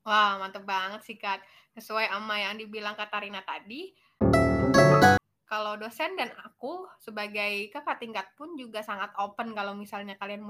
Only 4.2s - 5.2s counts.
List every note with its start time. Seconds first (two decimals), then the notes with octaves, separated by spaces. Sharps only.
4.21 D#1 F#2 G3
4.34 E5
4.62 C3 C#4
4.74 A#1 D3 F#3 C#5 E5
4.89 A4 D#6 E6
5.02 G2 B4 F#5 G#5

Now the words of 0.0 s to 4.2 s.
Wah, mantep banget sih Kak. Sesuai sama yang dibilang Katarina tadi,